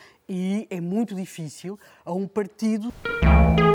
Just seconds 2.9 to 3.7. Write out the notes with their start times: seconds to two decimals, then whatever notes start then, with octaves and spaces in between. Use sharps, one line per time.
3.05 A#4
3.22 C#2 E3 A3 G5
3.58 G#4